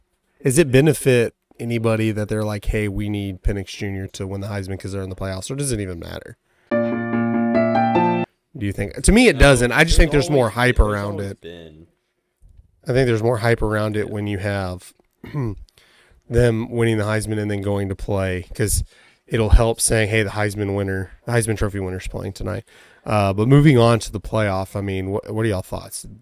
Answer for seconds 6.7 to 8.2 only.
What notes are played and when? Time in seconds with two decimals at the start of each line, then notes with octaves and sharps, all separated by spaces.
6.71 A#2 D5
6.92 A#2
7.13 A#2
7.34 A#2
7.54 A#2 E5
7.75 A#2 G5
7.95 F3 A5